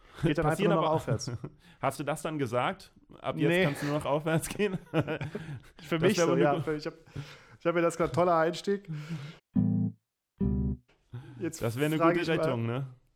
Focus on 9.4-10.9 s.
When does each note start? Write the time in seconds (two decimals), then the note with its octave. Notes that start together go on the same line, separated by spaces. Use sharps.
9.56 A2 E3 G3 B3
10.41 C#2 B2 G3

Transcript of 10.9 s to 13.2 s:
Jetzt das wäre eine gute Rettung, mal, ne?